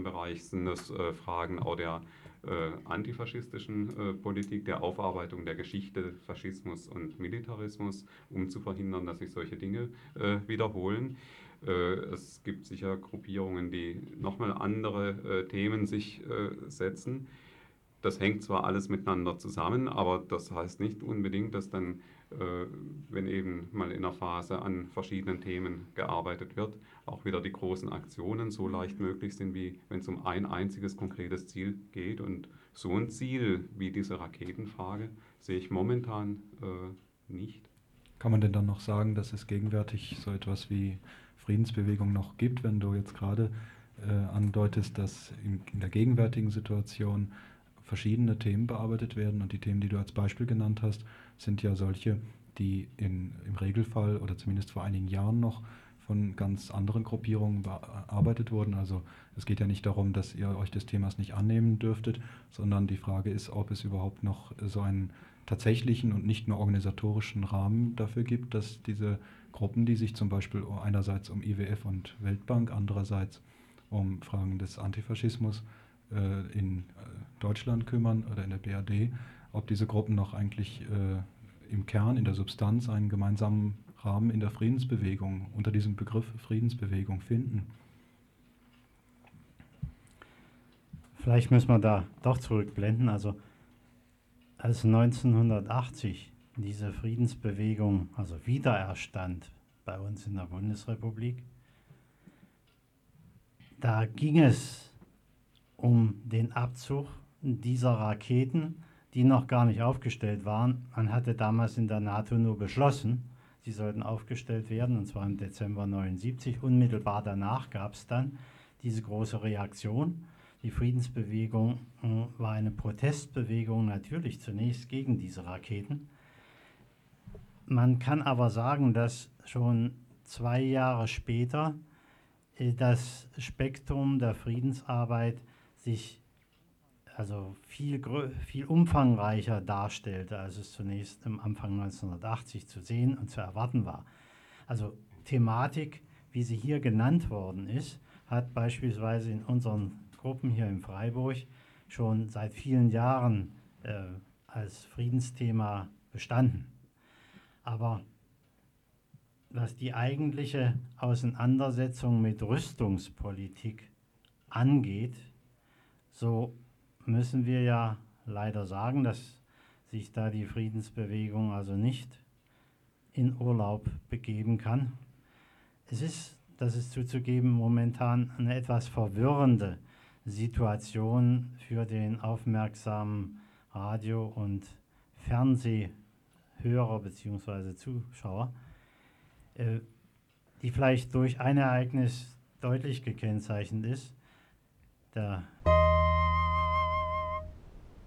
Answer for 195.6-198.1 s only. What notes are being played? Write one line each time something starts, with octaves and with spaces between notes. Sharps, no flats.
E2 D#5 C6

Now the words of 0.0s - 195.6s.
Bereich sind das äh, Fragen auch der äh, antifaschistischen äh, Politik, der Aufarbeitung der Geschichte, Faschismus und Militarismus, um zu verhindern, dass sich solche Dinge äh, wiederholen. Es gibt sicher Gruppierungen, die nochmal andere Themen sich setzen. Das hängt zwar alles miteinander zusammen, aber das heißt nicht unbedingt, dass dann, äh, wenn eben mal in einer Phase an verschiedenen Themen gearbeitet wird, auch wieder die großen Aktionen so leicht möglich sind, wie wenn es um ein einziges konkretes Ziel geht. Und so ein Ziel wie diese Raketenfrage sehe ich momentan äh, nicht. Kann man denn dann noch sagen, dass es gegenwärtig so etwas wie Friedensbewegung noch gibt, wenn du jetzt gerade äh, andeutest, dass in, in der gegenwärtigen Situation verschiedene Themen bearbeitet werden und die Themen, die du als Beispiel genannt hast, sind ja solche, die in, im Regelfall oder zumindest vor einigen Jahren noch von ganz anderen Gruppierungen bearbeitet wurden. Also es geht ja nicht darum, dass ihr euch des Themas nicht annehmen dürftet, sondern die Frage ist, ob es überhaupt noch so einen tatsächlichen und nicht nur organisatorischen Rahmen dafür gibt, dass diese Gruppen, die sich zum Beispiel einerseits um IWF und Weltbank, andererseits um Fragen des Antifaschismus in äh, Deutschland kümmern oder in der BRD, ob diese Gruppen noch eigentlich äh, im Kern, in der Substanz einen gemeinsamen Rahmen in der Friedensbewegung, unter diesem Begriff Friedensbewegung finden. Vielleicht müssen wir da doch zurückblenden. Also als 1980 diese Friedensbewegung, also Wiedererstand bei uns in der Bundesrepublik, da ging es um den Abzug dieser Raketen, die noch gar nicht aufgestellt waren. Man hatte damals in der NATO nur beschlossen, sie sollten aufgestellt werden, und zwar im Dezember 79. Unmittelbar danach gab es dann diese große Reaktion. Die Friedensbewegung äh, war eine Protestbewegung natürlich zunächst gegen diese Raketen. Man kann aber sagen, dass schon zwei Jahre später äh, das Spektrum der Friedensarbeit sich also viel, viel umfangreicher darstellte, als es zunächst im Anfang 1980 zu sehen und zu erwarten war. Also Thematik, wie sie hier genannt worden ist, hat beispielsweise in unseren Gruppen hier in Freiburg schon seit vielen Jahren äh, als Friedensthema bestanden. Aber was die eigentliche Auseinandersetzung mit Rüstungspolitik angeht, so müssen wir ja leider sagen, dass sich da die Friedensbewegung also nicht in Urlaub begeben kann. Es ist, das ist zuzugeben, momentan eine etwas verwirrende Situation für den aufmerksamen Radio- und Fernsehhörer bzw. Zuschauer, äh, die vielleicht durch ein Ereignis deutlich gekennzeichnet ist. Der